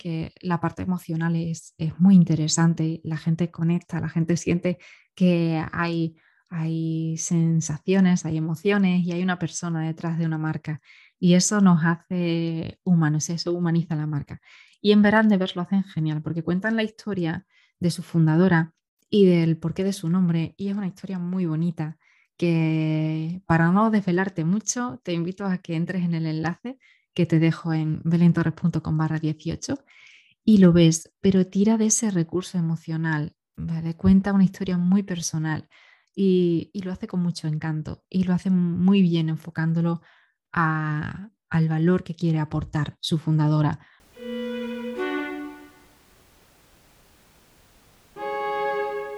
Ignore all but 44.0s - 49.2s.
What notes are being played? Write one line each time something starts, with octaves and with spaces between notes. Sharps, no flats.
A#3 B4
D4 F#4
G#4 C#5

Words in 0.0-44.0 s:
que la parte emocional es, es muy interesante, la gente conecta, la gente siente que hay, hay sensaciones, hay emociones y hay una persona detrás de una marca. Y eso nos hace humanos, eso humaniza la marca. Y en Verán de ver lo hacen genial, porque cuentan la historia de su fundadora y del porqué de su nombre, y es una historia muy bonita para no desvelarte mucho, te invito a que entres en el enlace que te dejo en belentorres.com barra 18 y lo ves, pero tira de ese recurso emocional, ¿vale? Cuenta una historia muy personal y, lo hace con mucho encanto y lo hace muy bien enfocándolo al valor que quiere aportar su fundadora